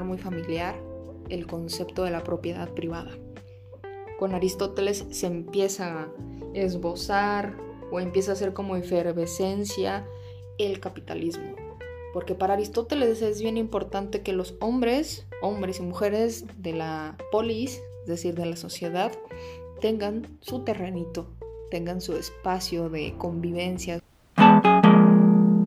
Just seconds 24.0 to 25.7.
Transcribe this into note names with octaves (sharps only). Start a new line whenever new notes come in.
E2 G#3 B3 A5
F#2 G#4
F3 G#3 A#3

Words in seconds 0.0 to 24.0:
muy familiar, el concepto de la propiedad privada. Con Aristóteles se empieza a esbozar o empieza a ser como efervescencia el capitalismo. Porque para Aristóteles es bien importante que los hombres, hombres y mujeres de la polis, es decir, de la sociedad, tengan su terrenito, tengan su espacio de convivencia,